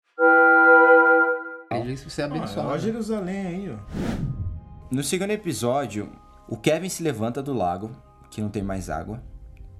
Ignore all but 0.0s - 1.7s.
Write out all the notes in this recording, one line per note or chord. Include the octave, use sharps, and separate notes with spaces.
E4 B4 G5 F6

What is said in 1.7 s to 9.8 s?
acredita que você é Ó, abençoado. ó Jerusalém aí, ó. No segundo episódio, o Kevin se levanta do lago, que não tem mais água,